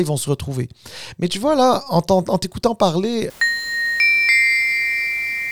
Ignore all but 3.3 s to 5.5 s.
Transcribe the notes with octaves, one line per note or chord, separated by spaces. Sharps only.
A#6
D7
C7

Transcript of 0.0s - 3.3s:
ils vont se retrouver. Mais tu vois là, en t'écoutant parler,